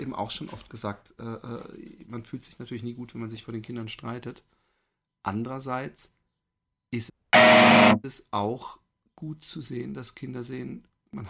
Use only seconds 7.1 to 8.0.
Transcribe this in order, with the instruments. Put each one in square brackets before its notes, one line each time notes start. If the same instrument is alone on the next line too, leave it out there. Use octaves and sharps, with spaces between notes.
[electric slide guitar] G#2 A#3 D#5 F#5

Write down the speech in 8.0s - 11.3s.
es auch gut zu sehen, dass Kinder sehen, man